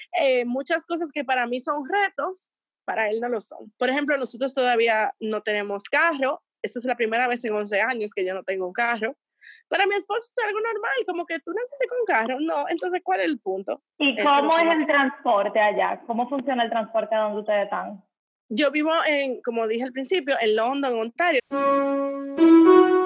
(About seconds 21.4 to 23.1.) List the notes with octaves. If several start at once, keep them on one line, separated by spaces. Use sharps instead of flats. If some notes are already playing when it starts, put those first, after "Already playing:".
C#4
E4
F#4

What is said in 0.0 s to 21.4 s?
eh, muchas cosas que para mí son retos, para él no lo son. Por ejemplo, nosotros todavía no tenemos carro. Esta es la primera vez en 11 años que yo no tengo un carro. Para mi esposo es algo normal, como que tú naciste con carro. No, entonces, ¿cuál es el punto? ¿Y cómo es el transporte allá? ¿Cómo funciona el transporte donde ustedes están? Yo vivo en, como dije al principio, en London, Ontario.